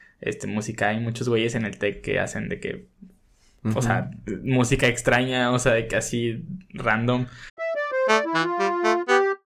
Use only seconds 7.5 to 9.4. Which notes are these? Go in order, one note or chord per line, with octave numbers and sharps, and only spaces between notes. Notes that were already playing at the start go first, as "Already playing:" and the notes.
E5
D5
C5
A3 D5
E4
E3
F4
G3
A3
B3 G4